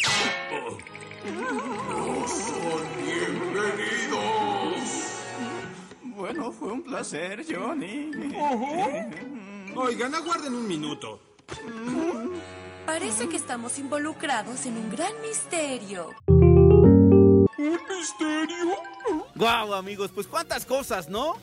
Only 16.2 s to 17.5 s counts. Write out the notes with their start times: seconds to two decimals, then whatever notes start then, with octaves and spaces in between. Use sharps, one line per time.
16.28 E2 C3 E3 G4
16.42 F4
16.56 G4
16.71 G#4
16.84 G2 G3 A#3 C#4 A#4
17.12 G4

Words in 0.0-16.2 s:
Oh. bienvenidos. Bueno, fue un placer, Johnny. Oigan, aguarden un minuto. Parece que estamos involucrados en un gran misterio.